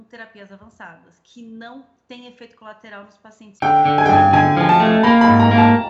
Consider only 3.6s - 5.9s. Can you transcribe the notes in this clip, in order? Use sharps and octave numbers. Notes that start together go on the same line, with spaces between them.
D3 G5
D3
G#5
G5
G2 G#5
D3 G#5
F3 G#5
A5
A3
A#3 B5
B5
G#2
A#5
A#3
A5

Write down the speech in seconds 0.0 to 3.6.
terapias avançadas, que não tem efeito colateral nos pacientes,